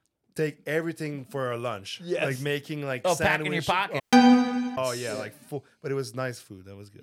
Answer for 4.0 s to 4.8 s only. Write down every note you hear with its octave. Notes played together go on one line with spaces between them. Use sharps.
B3 G5 G6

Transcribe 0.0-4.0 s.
take everything for our lunch. Yes. like making like Oh, packing your pockets.